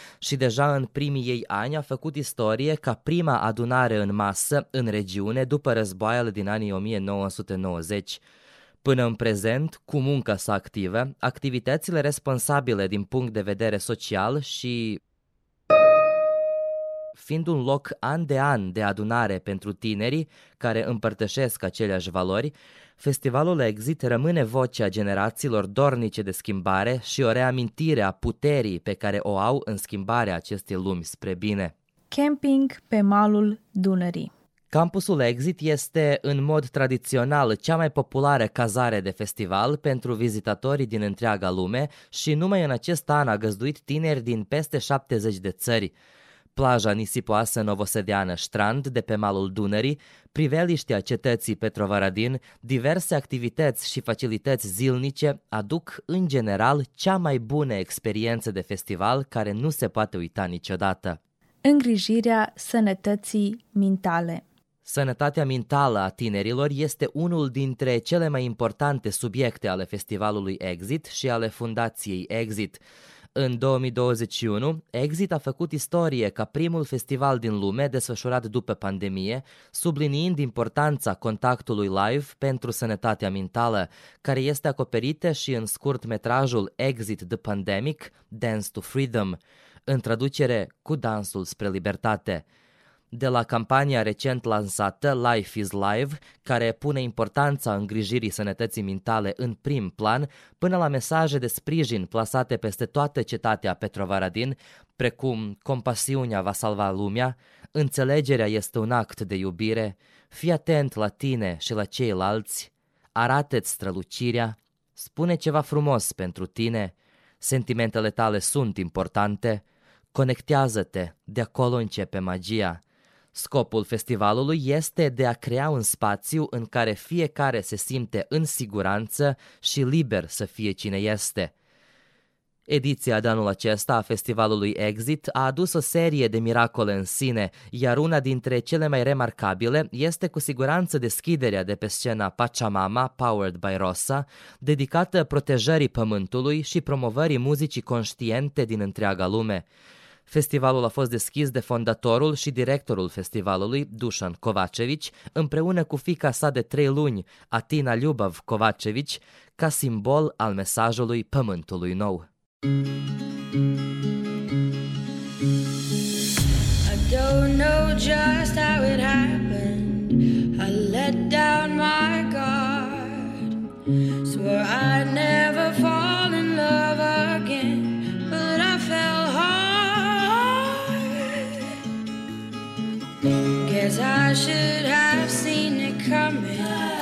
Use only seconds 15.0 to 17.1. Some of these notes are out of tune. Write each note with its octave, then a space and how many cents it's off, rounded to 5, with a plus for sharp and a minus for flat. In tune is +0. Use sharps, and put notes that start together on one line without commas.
D#5 +0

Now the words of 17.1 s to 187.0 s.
fiind un loc an de an de adunare pentru tinerii care împărtășesc aceleași valori, festivalul Exit rămâne vocea generațiilor dornice de schimbare și o reamintire a puterii pe care o au în schimbarea acestei lumi spre bine. Camping pe malul Dunării. Campusul Exit este, în mod tradițional, cea mai populară cazare de festival pentru vizitatorii din întreaga lume și numai în acest an a găzduit tineri din peste 70 de țări. Plaja nisipoasă novosedeană Strand de pe malul Dunării, priveliștea cetății Petrovaradin, diverse activități și facilități zilnice aduc în general cea mai bună experiență de festival care nu se poate uita niciodată. Îngrijirea sănătății mintale. Sănătatea mentală a tinerilor este unul dintre cele mai importante subiecte ale festivalului Exit și ale fundației Exit. În 2021, Exit a făcut istorie ca primul festival din lume desfășurat după pandemie, subliniind importanța contactului live pentru sănătatea mentală, care este acoperită și în scurt metrajul Exit the Pandemic, Dance to Freedom, în traducere cu dansul spre libertate de la campania recent lansată Life is Live, care pune importanța îngrijirii sănătății mentale în prim plan, până la mesaje de sprijin plasate peste toată cetatea Petrovaradin, precum compasiunea va salva lumea, înțelegerea este un act de iubire, fii atent la tine și la ceilalți, arată-ți strălucirea, spune ceva frumos pentru tine, sentimentele tale sunt importante, conectează-te, de acolo începe magia. Scopul festivalului este de a crea un spațiu în care fiecare se simte în siguranță și liber să fie cine este. Ediția de anul acesta a festivalului Exit a adus o serie de miracole în sine, iar una dintre cele mai remarcabile este cu siguranță deschiderea de pe scena Pachamama, Powered by Rosa, dedicată protejării pământului și promovării muzicii conștiente din întreaga lume. Festivalul a fost deschis de fondatorul și directorul festivalului, Dușan Kovacevici, împreună cu fica sa de trei luni, Atina Lyubov Kovacevici, ca simbol al mesajului Pământului Nou. I don't know just how it happened. Should have seen it coming.